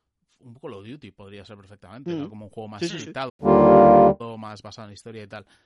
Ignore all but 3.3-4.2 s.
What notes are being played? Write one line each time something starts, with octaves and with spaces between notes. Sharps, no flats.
D#2 D3 G3 A#3 F4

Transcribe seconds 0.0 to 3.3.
un poco lo Duty, podría ser perfectamente, mm. como un juego más sí,